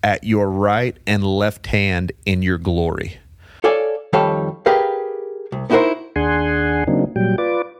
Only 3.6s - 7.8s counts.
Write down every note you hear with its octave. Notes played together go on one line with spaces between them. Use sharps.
A4 C#5 D5 F5 G#5
F2 D#3 G3 A4 C#5 F5
G4 G#4 A#4 B4 F5
C2
B3 D#4 E4 F#4 A#4 C5
D#2 D4 G#4 F#5 G#5 C6
C#3 F#3 A#3 C4 D4 D#4
A#2 F#3 G3 G5
F4 B4 D5 D6